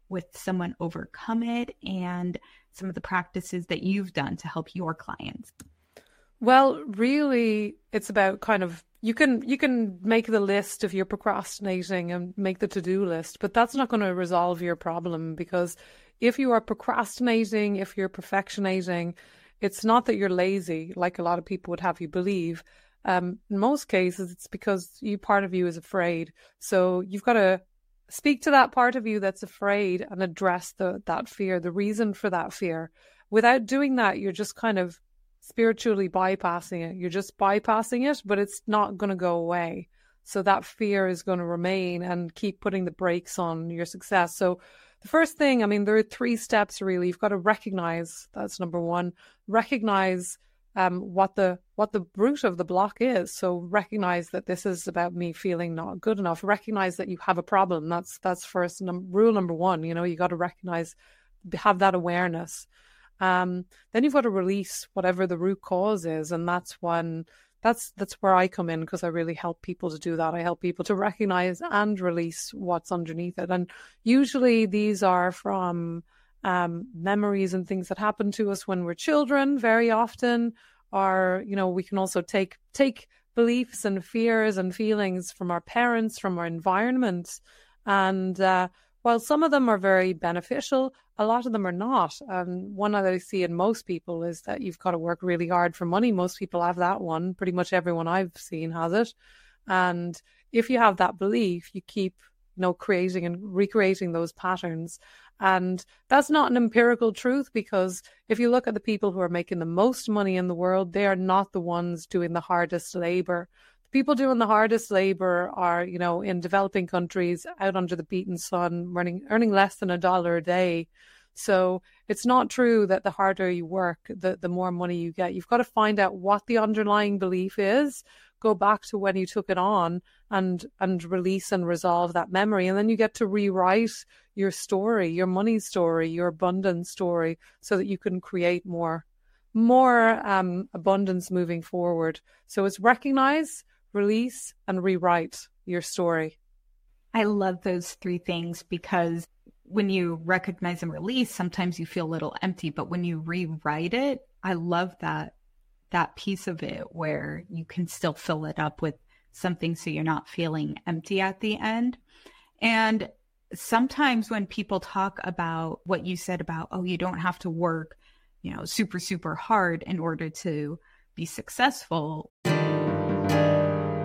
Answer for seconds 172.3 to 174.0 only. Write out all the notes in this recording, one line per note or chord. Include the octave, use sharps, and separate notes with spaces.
D3 D#3 F3 G3 D4
G#2
G2
G2
G2
G#2 D#3 G3 D4 G#4